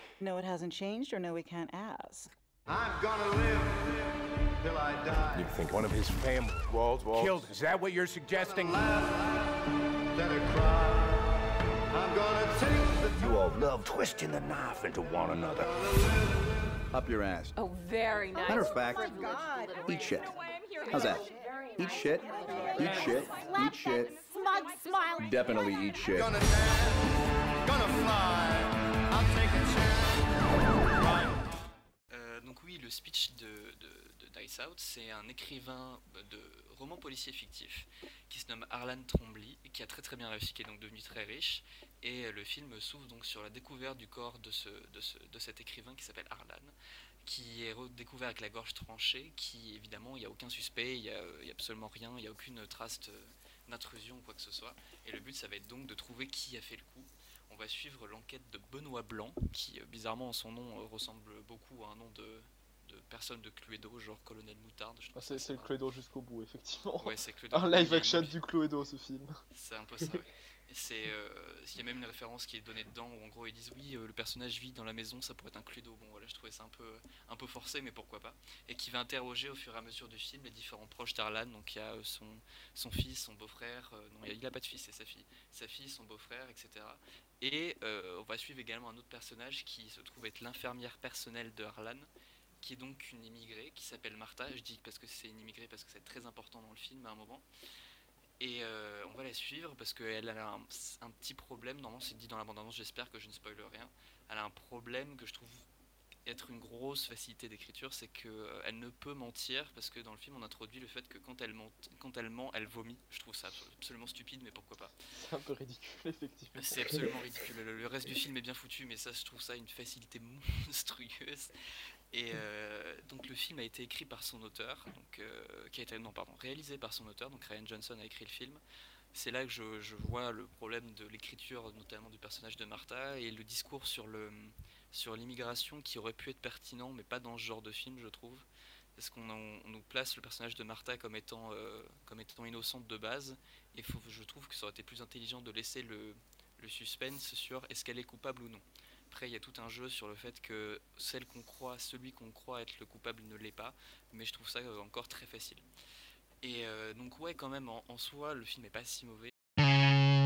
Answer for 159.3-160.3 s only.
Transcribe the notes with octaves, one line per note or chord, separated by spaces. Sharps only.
D3
C#3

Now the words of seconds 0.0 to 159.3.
No, it hasn't changed, or no, we can't ask. I'm gonna live till I die. You think one of his family Walls, walls. killed? Is that what you're suggesting? Then I cry. I'm gonna take the You all love twisting the knife into one another. Up your ass. Oh, very nice. Matter of fact, oh, eat shit. How's that? Eat shit, eat shit, eat shit. Smug smile. Definitely eat shit. Gonna dance, gonna fly. I'll take a chance. Le speech de, Dice Out, c'est un écrivain de romans policiers fictifs qui se nomme Harlan Trombly qui a très très bien réussi, qui est donc devenu très riche. Et le film s'ouvre donc sur la découverte du corps de, ce, de, ce, de cet écrivain qui s'appelle Harlan, qui est redécouvert avec la gorge tranchée, qui évidemment, il n'y a aucun suspect, il n'y a, absolument rien, il n'y a aucune trace d'intrusion ou quoi que ce soit. Et le but, ça va être donc de trouver qui a fait le coup. On va suivre l'enquête de Benoît Blanc, qui euh, bizarrement son nom euh, ressemble beaucoup à un nom de, de personne de Cluedo, genre Colonel Moutarde. je Ah, c'est le. Cluedo jusqu'au bout, effectivement. Ouais, c'est Cluedo. Un live action du Cluedo, ce film. C'est un peu ça, ouais. Et c'est, euh, il y a même une référence qui est donnée dedans où en gros ils disent oui, euh, le personnage vit dans la maison, ça pourrait être un Cluedo. Bon voilà, je trouvais ça un peu, un peu forcé, mais pourquoi pas. Et qui va interroger au fur et à mesure du film les différents proches d'Arlan. Donc il y a euh, son, son fils, son beau-frère, non, il a- il a pas de fils, c'est sa fille, sa fille, son beau-frère, etc. Et euh, on va suivre également un autre personnage qui se trouve être l'infirmière personnelle de Harlan, qui est donc une immigrée qui s'appelle Martha. Je dis parce que c'est une immigrée parce que c'est très important dans le film à un moment. Et euh, on va la suivre parce qu'elle a un, un petit problème. Normalement, c'est dit dans la bande-annonce. J'espère que je ne spoil rien. Elle a un problème que je trouve être une grosse facilité d'écriture, c'est qu'elle ne peut mentir parce que dans le film, on introduit le fait que quand elle, ment, quand elle ment, elle vomit. Je trouve ça absolument stupide, mais pourquoi pas. C'est un peu ridicule, effectivement. C'est absolument ridicule. Le, le reste du film est bien foutu, mais ça, je trouve ça une facilité monstrueuse. Et euh, donc le film a été écrit par son auteur, donc euh, qui a été non pardon réalisé par son auteur, donc Ryan Johnson a écrit le film. C'est là que je, vois le problème de l'écriture, notamment du personnage de Martha, et le discours sur le sur l'immigration qui aurait pu être pertinent, mais pas dans ce genre de film, je trouve. Parce qu'on nous place le personnage de Martha comme étant, euh, comme étant innocente de base, et faut, je trouve que ça aurait été plus intelligent de laisser le suspense sur est-ce qu'elle est coupable ou non. Après, il y a tout un jeu sur le fait que celle qu'on croit, celui qu'on croit être le coupable ne l'est pas, mais je trouve ça euh, encore très facile. Et euh, donc ouais, quand même, en, en soi, le film est pas si mauvais,